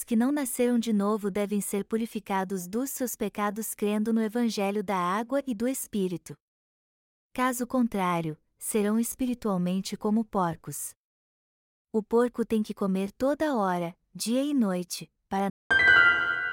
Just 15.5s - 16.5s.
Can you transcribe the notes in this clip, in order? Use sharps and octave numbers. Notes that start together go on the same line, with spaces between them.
G6
B6
F#6
F6